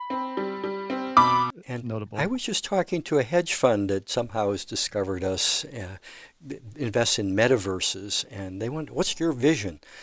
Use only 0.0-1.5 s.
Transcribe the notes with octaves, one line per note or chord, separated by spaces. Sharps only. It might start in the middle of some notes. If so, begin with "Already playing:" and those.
Already playing: B5
C4
G3
G3
C4
B2 B5 D6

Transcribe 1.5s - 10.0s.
and notable. I was just talking to a hedge fund that somehow has discovered us, uh, invests in metaverses, and they went, what's your vision?